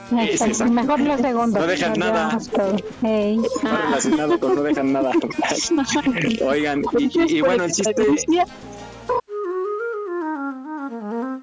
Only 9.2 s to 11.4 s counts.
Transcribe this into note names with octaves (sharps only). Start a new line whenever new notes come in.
G#4
F4
F#4
G#4
A#4
G#4
F4
D#4
C#4
C4
D#4
C#4
A#3
G#3
A#3
C4